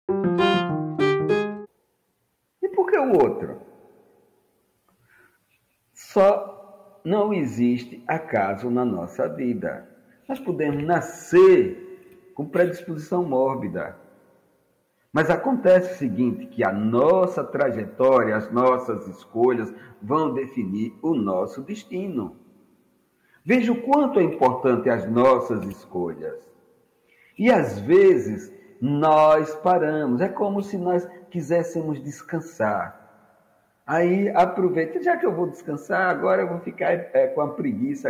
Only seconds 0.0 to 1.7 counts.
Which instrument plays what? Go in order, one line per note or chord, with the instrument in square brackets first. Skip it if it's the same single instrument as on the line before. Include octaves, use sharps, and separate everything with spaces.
[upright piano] G3
F3
[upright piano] G3 [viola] F4
[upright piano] F3
D#3
[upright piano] D3 [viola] G4
[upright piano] D#3
[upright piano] G#3 [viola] G#4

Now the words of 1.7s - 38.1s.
E por que o outro? Só não existe acaso na nossa vida. Nós podemos nascer com predisposição mórbida. Mas acontece o seguinte, que a nossa trajetória, as nossas escolhas vão definir o nosso destino. Veja o quanto é importante as nossas escolhas. E às vezes nós paramos, é como se nós quiséssemos descansar. Aí aproveita, já que eu vou descansar, agora eu vou ficar é, com a preguiça